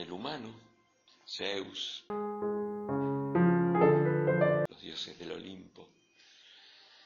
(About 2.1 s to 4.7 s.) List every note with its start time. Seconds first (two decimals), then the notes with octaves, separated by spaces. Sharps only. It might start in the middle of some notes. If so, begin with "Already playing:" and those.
Already playing: G#3 G#4
2.42 G#3
2.89 C#3
3.35 F3
3.75 G#4
3.81 D3 A4
4.05 B4
4.27 F3 C5
4.41 D5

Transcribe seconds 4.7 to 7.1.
los dioses del Olimpo